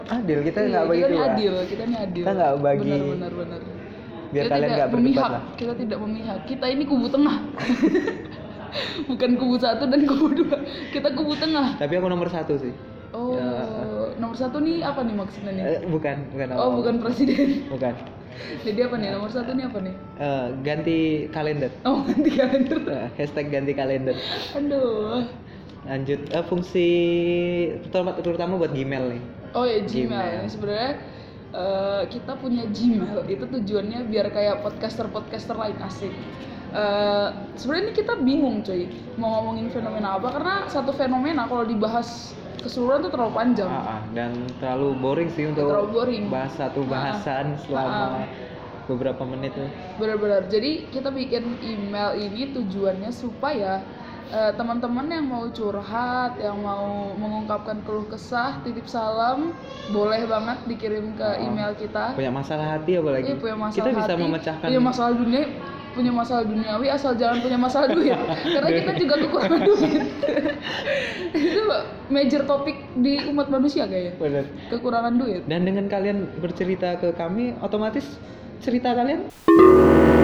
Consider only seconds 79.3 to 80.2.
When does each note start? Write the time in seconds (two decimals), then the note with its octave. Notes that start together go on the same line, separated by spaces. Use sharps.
79.48 E4
79.59 D#2 C#3 E3 F#4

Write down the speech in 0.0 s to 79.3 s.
adil, kita Iya, nggak bagi kita dua. adil, kita nih adil. Kita nggak bagi- Benar, benar, benar. Biar Kita kalian nggak berdebat memihak. lah. Kita tidak memihak. Kita ini kubu tengah. Bukan kubu satu dan kubu dua. Kita kubu tengah. Tapi aku nomor satu sih. Oh, Ya. nomor satu nih apa nih maksudnya nih? Eh, bukan, bukan. Oh, bukan presiden. Bukan. Jadi apa nih? Nomor satu nih apa nih? Eh, ganti kalender. Oh, ganti kalender. Eh, hashtag ganti kalender. Aduh. Lanjut eh, fungsi terutama, terutama buat Gmail nih. Oh ya Gmail. Gmail. Sebenarnya eh, kita punya Gmail itu tujuannya biar kayak podcaster-podcaster lain asik. Eh, sebenarnya ini kita bingung cuy mau ngomongin fenomena apa karena satu fenomena kalau dibahas keseluruhan tuh terlalu panjang. Ah, ah, dan terlalu boring sih untuk Terlalu boring. bahas satu Ah, ah. bahasan selama Ah, beberapa menit tuh. Benar-benar. Jadi kita bikin email ini tujuannya supaya eh, teman-teman yang mau curhat, yang mau mengungkapkan keluh kesah, titip salam, boleh banget dikirim ke email kita. Punya masalah hati apalagi. Iya, punya masalah kita bisa hati, memecahkan punya masalah dunia punya masalah duniawi asal jangan punya masalah duit karena kita juga kekurangan duit itu major topik di umat manusia kayaknya Bener. kekurangan duit Dan dengan kalian bercerita ke kami, otomatis cerita kalian